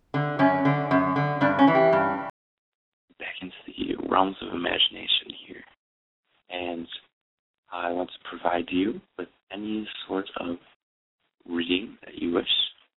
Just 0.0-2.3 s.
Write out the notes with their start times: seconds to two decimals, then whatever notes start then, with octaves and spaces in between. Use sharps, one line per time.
0.14 D3
0.39 F#2 C#4
0.65 D3
0.91 F#2
1.16 D3
1.41 G2 D4
1.59 C#4
1.67 E3
1.75 G4
1.93 G2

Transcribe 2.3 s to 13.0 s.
back into the realms of imagination here, and I want to provide you with any sort of reading that you wish.